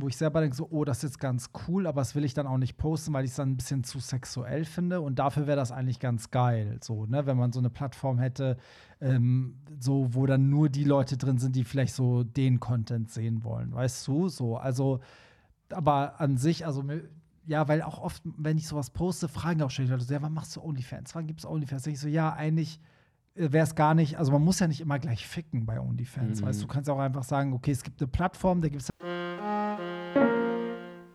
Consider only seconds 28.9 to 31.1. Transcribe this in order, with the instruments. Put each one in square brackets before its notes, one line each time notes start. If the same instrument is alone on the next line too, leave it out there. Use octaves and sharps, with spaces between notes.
[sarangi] F3
G#3
F3
[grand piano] C#4
A#3